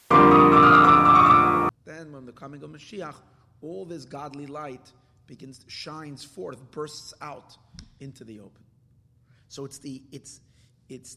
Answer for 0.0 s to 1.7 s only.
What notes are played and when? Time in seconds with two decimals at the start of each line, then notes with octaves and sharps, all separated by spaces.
0.10 F2 D3 G3 A#3 C6 D6
0.31 C#6 D#6
0.52 D6 E6
0.63 D#6 F6
0.74 D6 E6
0.84 D6 E6
1.05 D6 E6
1.15 C#6 D#6
1.26 D6 E6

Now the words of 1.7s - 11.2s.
Then when the coming of Mashiach, all this godly light begins shines forth, bursts out into the open. So it's the it's it's